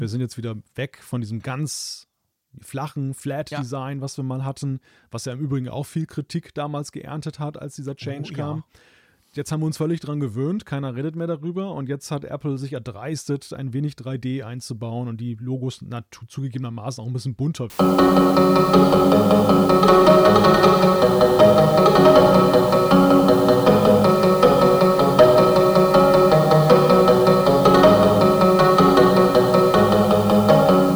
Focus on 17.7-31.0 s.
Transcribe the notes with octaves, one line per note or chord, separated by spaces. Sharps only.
F#2
F#2 F#4
F#2
F#3
F#3
F#2 G#4
F#2
G#2
G#2
F#2
F#3
G#4
F#3 F#4
F#3 D#4
G#2 F#4
G#4
F#3 F#4
F#4
F#3 G#4
F#3
B2
B2
G#2 D#4
D#3
F#3
G#4
F#2 F#4
D#4
B2 C#4
F#3
B2
F#3
F#2 C#4
F#2
B2
B2
G#2 B3
G#2
F#3
F#3
C#3 B3
F#3
F#3
C#3
B2 D#4
F#3
F#3
F#3
F#3 C#4
F#3
D#3
D#3
F#3 B3
F#3
B2
F#3
C#3
F#2 G#4
F#4
G#2 D#4
G#2
F#3
F#3
F#3 F#4
F#2 G#4
B2 F#4
F#3
B2
F#3
G#2 F#4
G#2
G#2
G#2
D#3 C#4
F#2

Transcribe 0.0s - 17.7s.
Wir sind jetzt wieder weg von diesem ganz flachen Flat-Design, ja. was wir mal hatten, was ja im Übrigen auch viel Kritik damals geerntet hat, als dieser Change oh, kam. Ja. Jetzt haben wir uns völlig dran gewöhnt, keiner redet mehr darüber und jetzt hat Apple sich erdreistet, ein wenig 3D einzubauen und die Logos na, zugegebenermaßen auch ein bisschen bunter